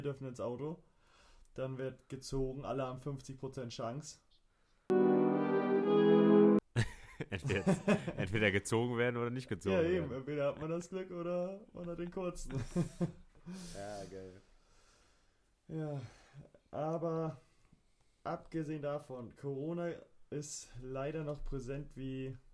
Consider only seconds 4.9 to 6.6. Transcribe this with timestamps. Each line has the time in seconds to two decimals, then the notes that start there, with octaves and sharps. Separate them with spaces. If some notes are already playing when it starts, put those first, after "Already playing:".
Already playing: D#3 G3 B3 D4 F#4
5.33 G4
5.86 E3 G#3 C4 G#4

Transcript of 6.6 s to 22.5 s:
entweder, entweder, gezogen werden oder nicht gezogen ja, werden. Ja, eben. Entweder hat man das Glück oder man hat den kurzen. ja, geil. Ja, aber abgesehen davon, Corona ist leider noch präsent wie